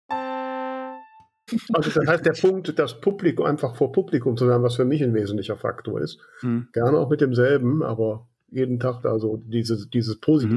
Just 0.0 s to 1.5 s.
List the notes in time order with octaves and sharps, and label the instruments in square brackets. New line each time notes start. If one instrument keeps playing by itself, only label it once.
[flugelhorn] C4 [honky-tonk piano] A5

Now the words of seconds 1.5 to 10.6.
Also das heißt, der Punkt, das Publikum einfach vor Publikum zu sein, was für mich ein wesentlicher Faktor ist. Hm. Gerne auch mit demselben, aber jeden Tag da so dieses, dieses posit Mhm.